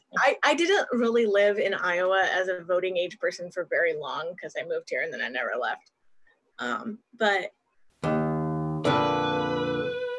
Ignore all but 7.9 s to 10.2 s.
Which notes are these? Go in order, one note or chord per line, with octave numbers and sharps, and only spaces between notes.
D#2
F2 A#2 D3 B4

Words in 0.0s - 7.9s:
I, I didn't really live in Iowa as a voting age person for very long because I moved here and then I never left. Um, but